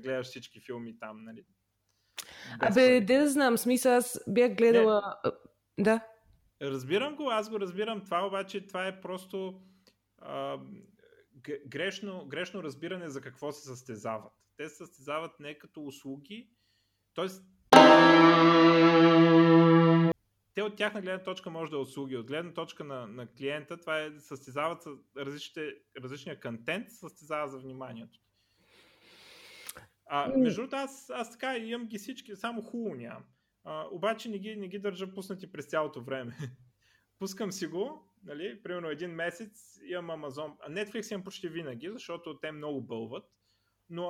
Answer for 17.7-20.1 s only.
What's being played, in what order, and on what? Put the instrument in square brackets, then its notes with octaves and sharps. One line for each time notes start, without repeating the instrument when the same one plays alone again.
[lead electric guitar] E3 [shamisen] C4 D#4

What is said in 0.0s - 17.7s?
гледаш всички филми там. Нали? Абе, де да знам, смисъл, аз бях гледала... Не. Да. Разбирам го, аз го разбирам. Това обаче, това е просто а, грешно, грешно разбиране за какво се състезават. Те се състезават не като услуги, т.е.